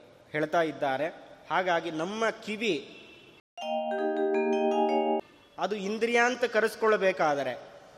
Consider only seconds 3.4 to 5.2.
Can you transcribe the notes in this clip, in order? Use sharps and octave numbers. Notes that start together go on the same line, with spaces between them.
F5
A#3 D#5 G5
G4
D#4 G#4
G4
A#3 G#4
D#5 G5
D#4 F5 G#5
C#5 F5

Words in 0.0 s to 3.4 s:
ಹೇಳ್ತಾ ಇದ್ದಾರೆ. ಹಾಗಾಗಿ ನಮ್ಮ ಕಿವಿ